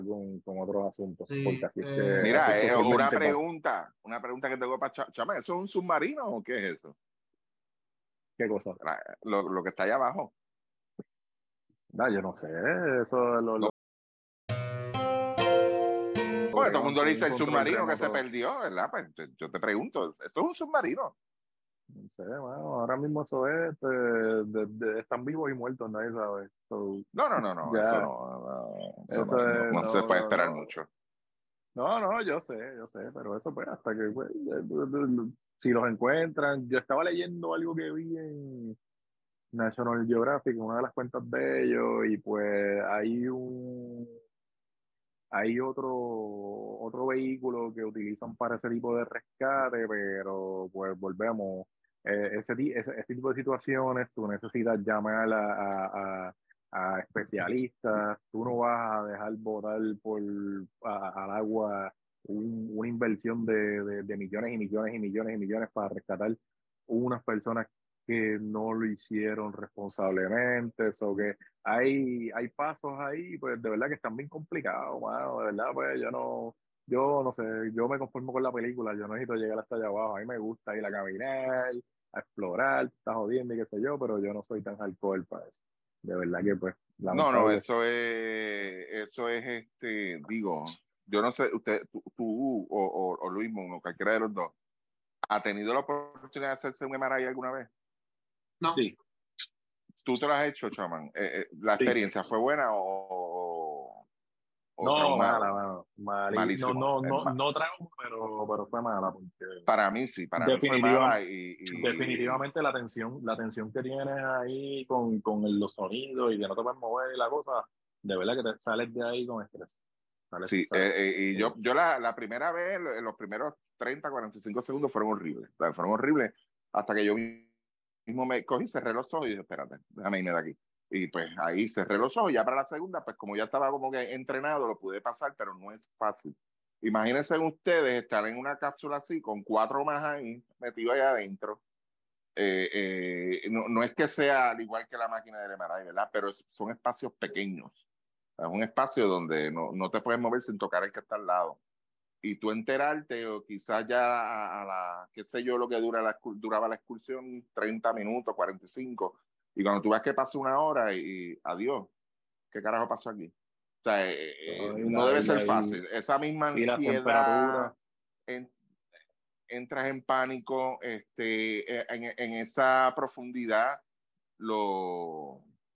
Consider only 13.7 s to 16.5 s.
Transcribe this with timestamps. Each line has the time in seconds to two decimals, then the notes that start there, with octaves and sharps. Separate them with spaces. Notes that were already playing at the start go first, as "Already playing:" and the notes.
14.49 B2
14.94 C4
15.38 F4 A#4 C5
16.15 A3 A#4